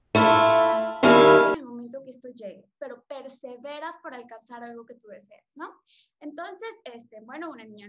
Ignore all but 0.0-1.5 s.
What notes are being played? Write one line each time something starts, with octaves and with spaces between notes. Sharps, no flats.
A3 E4 F4
D#2 D#3 G3 E4 F5 G#5